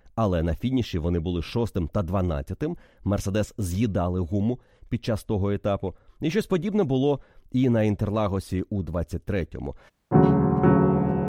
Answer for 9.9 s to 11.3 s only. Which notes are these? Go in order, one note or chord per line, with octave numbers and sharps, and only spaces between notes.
E1 D2 C#3 F#3
E1 D2 C#3 F#3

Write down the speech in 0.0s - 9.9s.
Але на фініші вони були шостим та дванадцятим. Мерседес з'їдали гуму під час того етапу. І щось подібне було і на Інтерлагосі у 23-му.